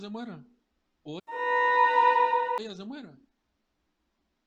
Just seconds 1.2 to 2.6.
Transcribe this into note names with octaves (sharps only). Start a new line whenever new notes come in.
B4 A#5